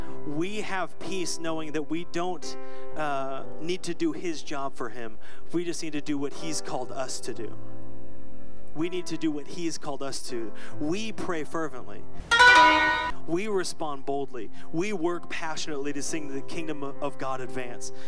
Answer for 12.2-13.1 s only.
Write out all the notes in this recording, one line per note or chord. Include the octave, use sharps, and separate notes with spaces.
A#4
B4
G4
D#4